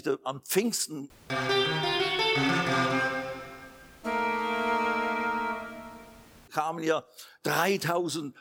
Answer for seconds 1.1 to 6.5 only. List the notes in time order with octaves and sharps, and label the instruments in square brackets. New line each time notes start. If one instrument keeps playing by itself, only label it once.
[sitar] B2
G4
D#3
F4
F#4
A4
C3
E3
B2
C4
[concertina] A3 D#4 E5 [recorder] A#3